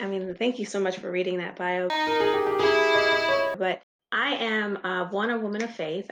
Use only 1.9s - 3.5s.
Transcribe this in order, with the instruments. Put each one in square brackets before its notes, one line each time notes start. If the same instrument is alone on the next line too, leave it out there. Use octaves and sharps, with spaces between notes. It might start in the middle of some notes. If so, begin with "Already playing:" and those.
Already playing: [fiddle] D#4
[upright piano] A#4
G#4
G4
G4
[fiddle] E4 [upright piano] G#4
[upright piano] D#5
D#5
C#5